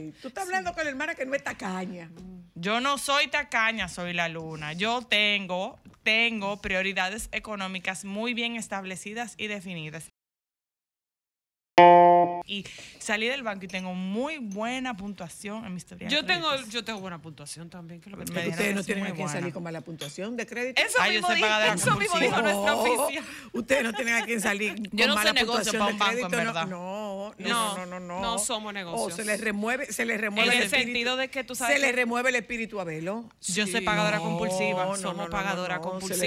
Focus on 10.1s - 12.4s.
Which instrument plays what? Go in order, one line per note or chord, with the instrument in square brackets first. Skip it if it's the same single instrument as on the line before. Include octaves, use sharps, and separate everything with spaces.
[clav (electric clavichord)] F3